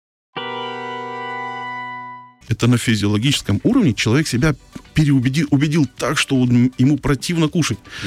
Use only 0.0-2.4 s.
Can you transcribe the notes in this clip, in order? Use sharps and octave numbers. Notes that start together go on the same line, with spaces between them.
B2 G4 A#4 B4 F#5 B5